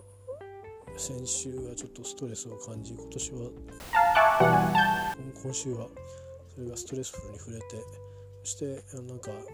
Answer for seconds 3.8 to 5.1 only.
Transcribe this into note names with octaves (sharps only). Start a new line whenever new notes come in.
F5 A5 A#5
E5 G#5 A5 C#6 D6 F#6
B2 E3 G3 F#5
G#5
A5 G6